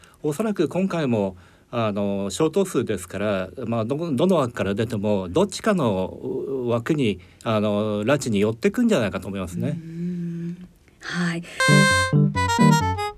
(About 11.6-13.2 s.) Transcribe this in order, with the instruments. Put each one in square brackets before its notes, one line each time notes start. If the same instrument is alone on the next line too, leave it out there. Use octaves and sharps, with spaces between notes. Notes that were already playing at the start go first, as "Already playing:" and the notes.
Already playing: [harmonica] C5
[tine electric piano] D3 G3
F#2
D3 G3
[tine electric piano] F#2 [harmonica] B4
[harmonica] A#4
[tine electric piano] D#3 G3 A#3 [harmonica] B4
[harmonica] A#4
[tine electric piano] F#2 [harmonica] A4
[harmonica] G#4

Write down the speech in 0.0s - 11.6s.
おそらく今回もあの小頭数ですから、まあ、どどの枠から出てもどっちかの枠にあの拉致に寄ってくんじゃないかと思いますね。はい。